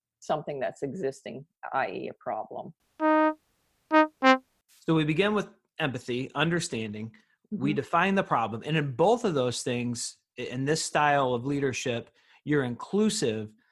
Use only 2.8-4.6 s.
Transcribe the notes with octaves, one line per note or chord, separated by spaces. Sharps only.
D#4
D#4
C4